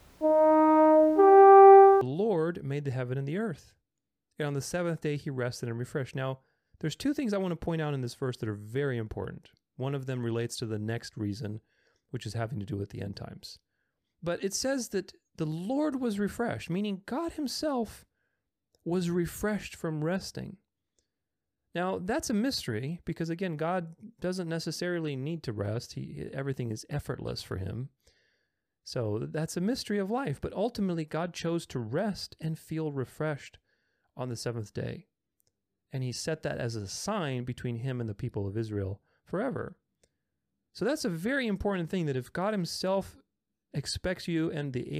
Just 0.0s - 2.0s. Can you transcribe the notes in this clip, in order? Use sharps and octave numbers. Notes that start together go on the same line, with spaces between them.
D#4
G4